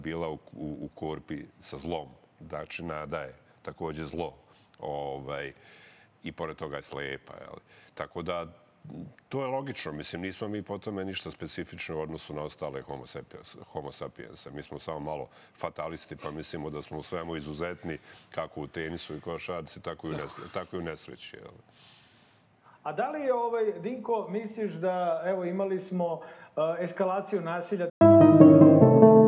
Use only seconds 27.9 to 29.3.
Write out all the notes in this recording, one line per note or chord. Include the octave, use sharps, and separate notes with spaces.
G#2 E4 E5
D#3 D#4 D#5
D#3 C#4 C#5
D#3 C4 C5
C3 A3 A4
A3